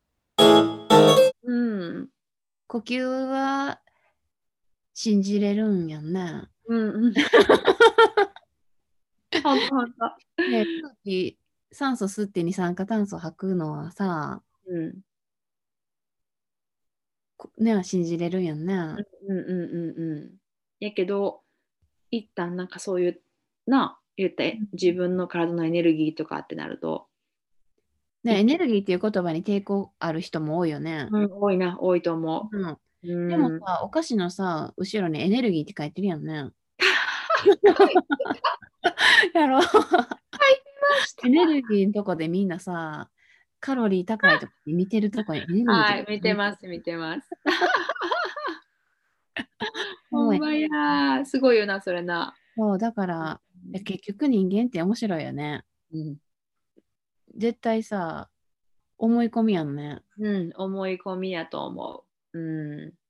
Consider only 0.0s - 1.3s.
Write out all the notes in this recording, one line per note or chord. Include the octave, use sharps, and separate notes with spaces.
A2 E3 G#3 G#4
G#2 D#3 A3 A4
C#5
C5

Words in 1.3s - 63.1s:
うん。呼吸は信じれるんやんね。うんうん。ほんとほんと。ね空気、酸素吸って二酸化炭素吐くのはさ、うん。こね、信じれるんやんね。うんうんうんうん。やけど、一旦なんかそういう、な、言ってうん自分の体のエネルギーとかってなると、ね、エネルギーっていう言葉に抵抗ある人も多いよね。うん、多いな、多いと思うん、う。うん、でもさ、お菓子のさ、後ろにエネルギーって書いてるやんね。やろエネルギーのとこでみんなさ、カロリー高いとこに見てるとこにエネルギーはい、見てます、見てます。ほんまやー、すごいよな、それな。そう、だから、結局人間って面白いよね。うん、絶対さ、思い込みやんね。うん、思い込みやと思う。うん、